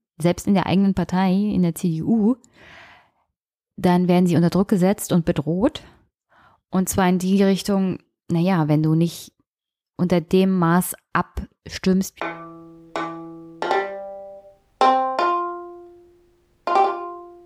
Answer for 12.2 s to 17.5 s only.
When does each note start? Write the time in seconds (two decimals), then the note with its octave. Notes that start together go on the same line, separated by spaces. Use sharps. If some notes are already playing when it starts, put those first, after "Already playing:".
12.21 E3
12.96 E3
13.62 F3
13.71 G3
14.81 C4
15.19 F4
16.67 F4
16.75 G4
16.84 F4